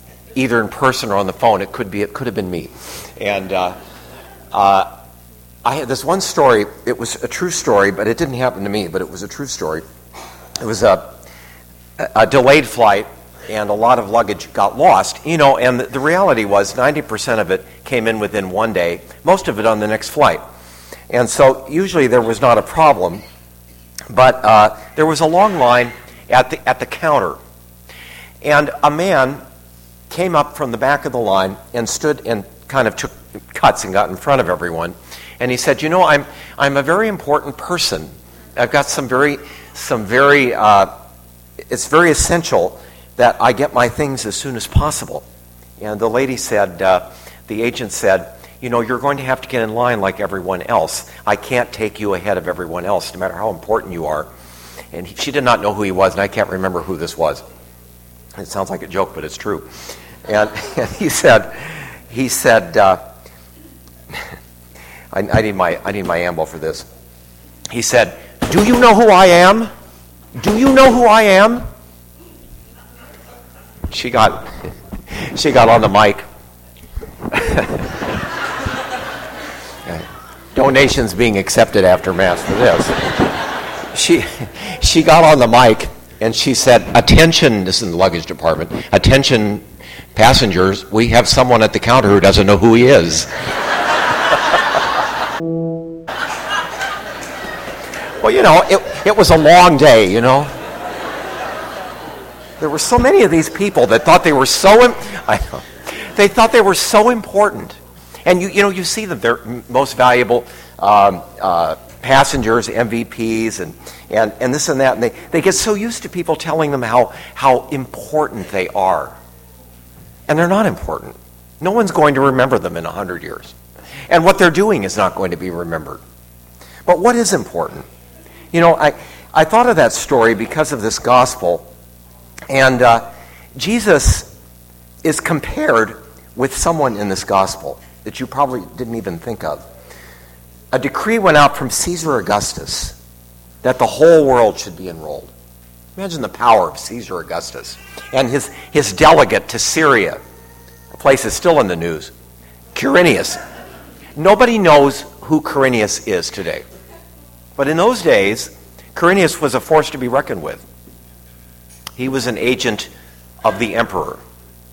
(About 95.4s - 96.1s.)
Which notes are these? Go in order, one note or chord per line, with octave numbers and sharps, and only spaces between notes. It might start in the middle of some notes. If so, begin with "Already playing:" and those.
Already playing: E3